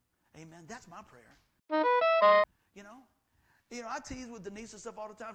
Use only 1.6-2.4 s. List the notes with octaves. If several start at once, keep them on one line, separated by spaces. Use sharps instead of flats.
D#4
B4
E5
D#5 C6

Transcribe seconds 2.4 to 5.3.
You know? You know, I tease with Denise and stuff all the time.